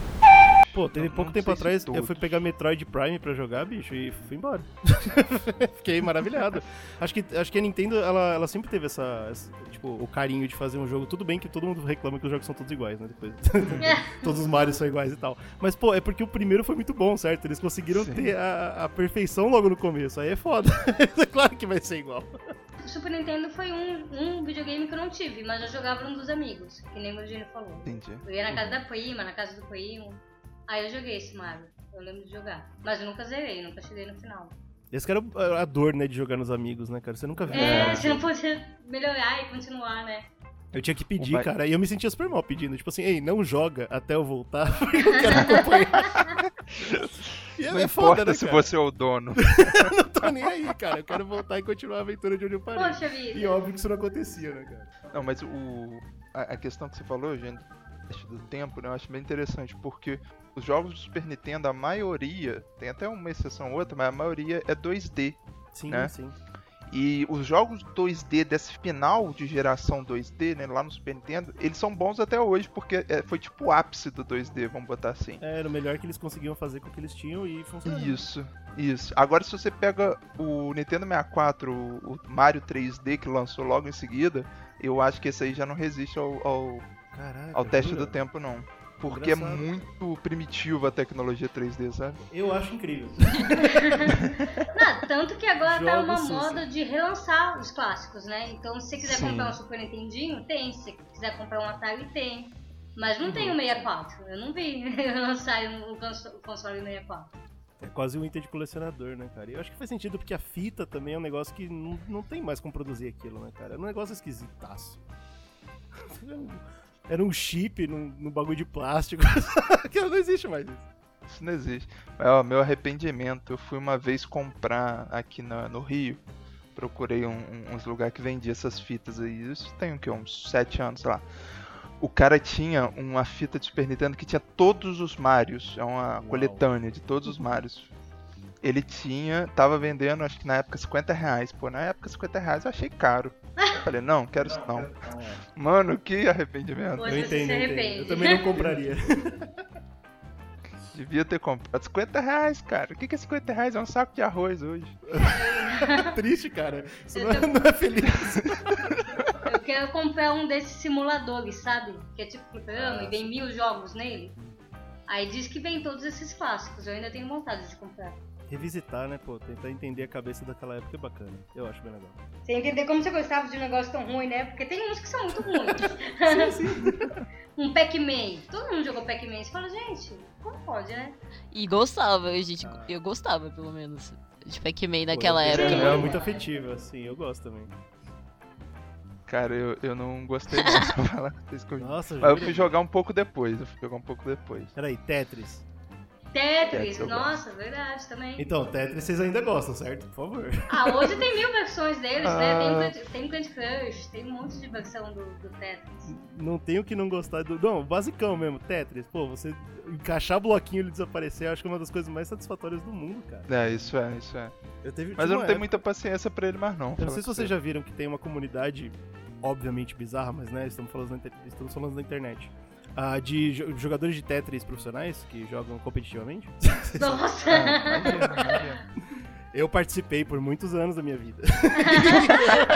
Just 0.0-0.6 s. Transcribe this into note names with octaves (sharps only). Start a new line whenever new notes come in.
A5
G5